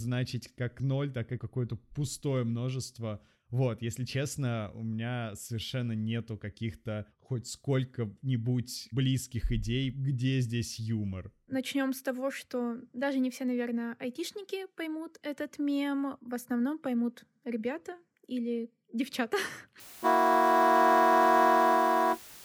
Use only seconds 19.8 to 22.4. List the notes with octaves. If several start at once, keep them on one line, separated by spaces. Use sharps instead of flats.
A#3 E4 F#4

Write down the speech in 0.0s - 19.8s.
значить как ноль, так и какое-то пустое множество. Вот, если честно, у меня совершенно нету каких-то хоть сколько-нибудь близких идей, где здесь юмор. Начнем с того, что даже не все, наверное, айтишники поймут этот мем. В основном поймут ребята или девчата,